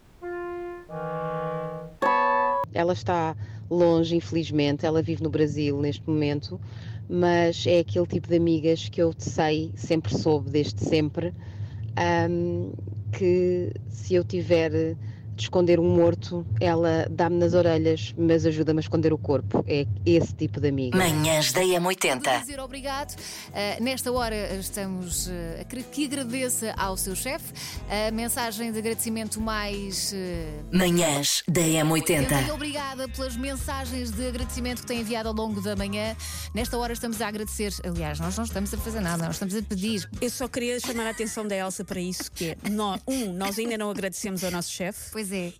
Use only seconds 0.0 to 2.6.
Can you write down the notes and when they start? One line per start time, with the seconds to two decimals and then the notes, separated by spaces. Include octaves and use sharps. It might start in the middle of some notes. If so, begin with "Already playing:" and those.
0.23 F4
0.89 D#3 E3
2.02 B3 C#5 A5 B5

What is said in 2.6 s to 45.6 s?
Ela está longe, infelizmente, ela vive no Brasil neste momento, mas é aquele tipo de amigas que eu sei, sempre soube, desde sempre, ahm, que se eu tiver de esconder um morto, ela dá-me nas orelhas, mas ajuda-me a esconder o corpo. É esse tipo de amiga. Manhãs da Vou M80. dizer obrigado. Uh, nesta hora estamos uh, a querer que agradeça ao seu chefe. A mensagem de agradecimento mais. uh, Manhãs da e M80. obrigada pelas mensagens de agradecimento que tem enviado ao longo da manhã. Nesta hora estamos a agradecer. Aliás, nós não estamos a fazer nada, nós estamos a pedir. Eu só queria chamar a atenção da Elsa para isso, que é, nós, um, nós ainda não agradecemos ao nosso chefe. Pois é.